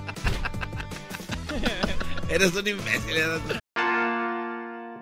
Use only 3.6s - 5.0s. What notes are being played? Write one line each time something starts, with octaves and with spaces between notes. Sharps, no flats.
A#3 F4 F#5 A5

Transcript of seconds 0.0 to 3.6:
Eres un imbécil.